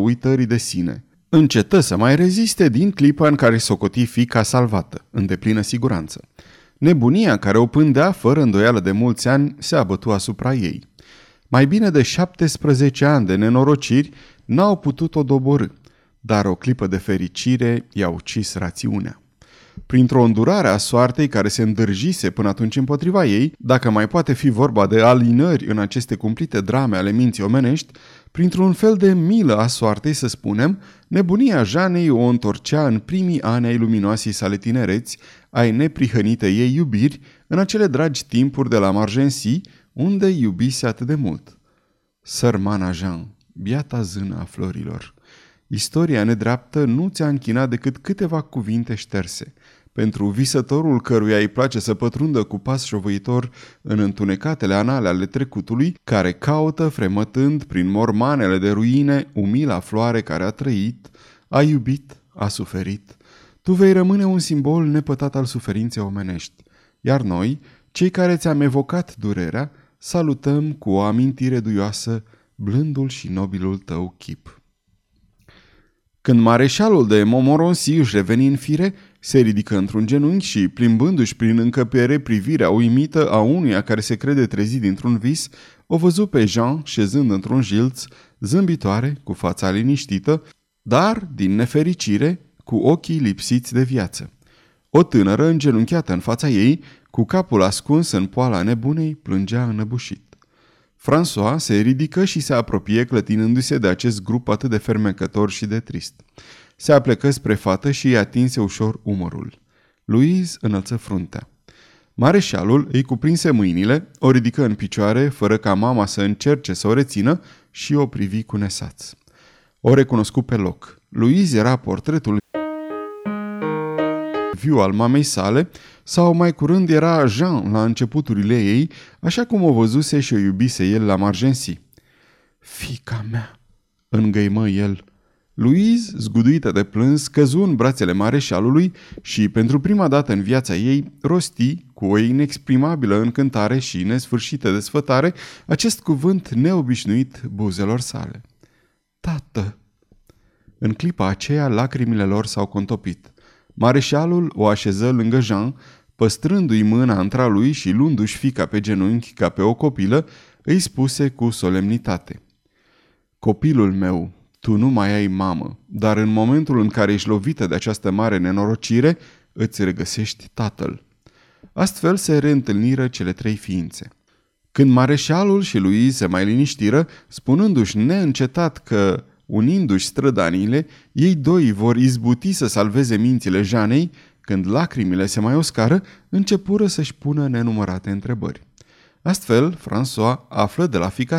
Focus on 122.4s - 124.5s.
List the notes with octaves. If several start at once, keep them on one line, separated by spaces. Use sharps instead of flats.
D#4
G#4
G#3
D#3
D#4
G#4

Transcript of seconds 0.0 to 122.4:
uitării de sine. Încetă să mai reziste din clipa în care socoti fica salvată, în deplină siguranță. Nebunia care o pândea fără îndoială de mulți ani se abătu asupra ei. Mai bine de 17 ani de nenorociri n-au putut o doborâ, dar o clipă de fericire i-a ucis rațiunea. Printr-o îndurare a soartei care se îndârjise până atunci împotriva ei, dacă mai poate fi vorba de alinări în aceste cumplite drame ale minții omenești, printr-un fel de milă a soartei, să spunem, nebunia Janei o întorcea în primii ani ai luminoasei sale tinereți, ai neprihănite ei iubiri, în acele dragi timpuri de la Margency, unde iubise atât de mult. Sărmana Jean, biata zână a florilor. Istoria nedreaptă nu ți-a închinat decât câteva cuvinte șterse. Pentru visătorul căruia îi place să pătrundă cu pas șovăitor în întunecatele anale ale trecutului, care caută, fremătând prin mormanele de ruine, umila floare care a trăit, a iubit, a suferit, tu vei rămâne un simbol nepătat al suferinței omenești. Iar noi, cei care ți-am evocat durerea, salutăm cu o amintire duioasă blândul și nobilul tău chip. Când mareșalul de Momoronsi își reveni în fire, se ridică într-un genunchi și, plimbându-și prin încăpere privirea uimită a unuia care se crede trezit dintr-un vis, o văzu pe Jean șezând într-un jilț, zâmbitoare, cu fața liniștită, dar, din nefericire, cu ochii lipsiți de viață. O tânără îngenunchiată în fața ei, cu capul ascuns în poala nebunei, plângea înăbușit. François se ridică și se apropie clătinându-se de acest grup atât de fermecător și de trist. Se aplecă spre fată și îi atinse ușor umărul. Louise înălță fruntea. Mareșalul îi cuprinse mâinile, o ridică în picioare, fără ca mama să încerce să o rețină și o privi cu nesaț. O recunoscu pe loc. Louise era portretul